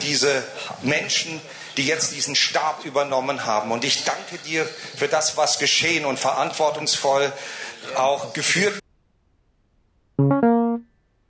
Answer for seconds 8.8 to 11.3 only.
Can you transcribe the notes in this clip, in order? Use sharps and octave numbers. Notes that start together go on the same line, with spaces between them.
C#3
C#4
A#3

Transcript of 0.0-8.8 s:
diese Menschen, die jetzt diesen Stab übernommen haben. Und ich danke dir für das, was geschehen und verantwortungsvoll auch geführt